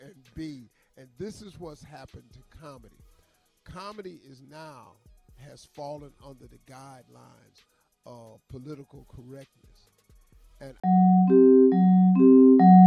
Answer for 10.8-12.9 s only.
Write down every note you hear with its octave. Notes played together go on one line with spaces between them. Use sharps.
F#3
C4 G4
F#3
C4 G4
F#3